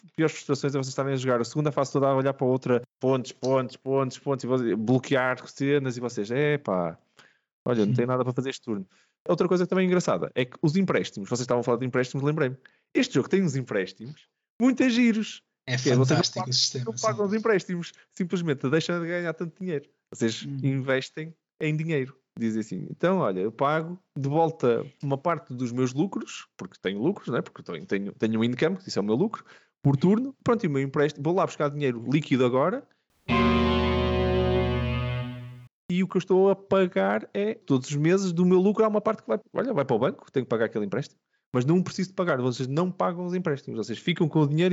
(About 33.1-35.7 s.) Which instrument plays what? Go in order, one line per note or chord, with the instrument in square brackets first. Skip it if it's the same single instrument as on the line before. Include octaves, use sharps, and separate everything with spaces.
[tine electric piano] D#2 A#3 C6 [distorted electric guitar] B2 [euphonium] F#3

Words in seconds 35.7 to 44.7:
E o que eu estou a pagar é, todos os meses, do meu lucro, há uma parte que vai, olha, vai para o banco, tenho que pagar aquele empréstimo mas não preciso de pagar, vocês não pagam os empréstimos, vocês ficam com o dinheiro